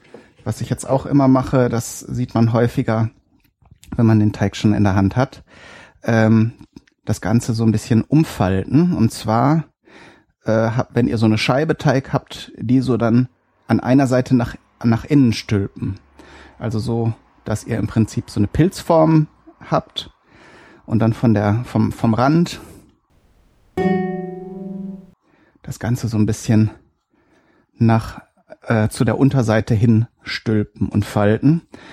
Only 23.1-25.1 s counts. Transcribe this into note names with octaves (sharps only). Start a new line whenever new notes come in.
F3 G3 F#4